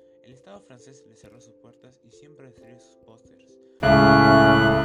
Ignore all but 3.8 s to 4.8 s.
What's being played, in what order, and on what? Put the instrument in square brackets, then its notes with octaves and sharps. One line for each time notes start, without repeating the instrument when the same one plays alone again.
[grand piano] C#2 [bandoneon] A2 F#6 [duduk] C#4 [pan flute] E5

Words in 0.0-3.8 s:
El Estado francés le cerró sus puertas y siempre destruyó sus pósters.